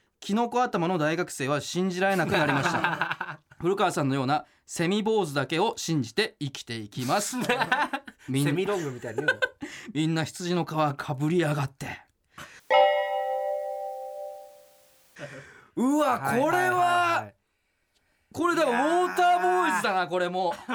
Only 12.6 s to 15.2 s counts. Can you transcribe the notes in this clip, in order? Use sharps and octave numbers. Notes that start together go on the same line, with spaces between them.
C5 D5 G5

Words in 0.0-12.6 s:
キノコ頭の大学生は信じられなくなりました。古川さんのようなセミ坊主だけを信じて生きていきます。みんセミロングみたいに言うの？みんな羊の皮かぶりやがって。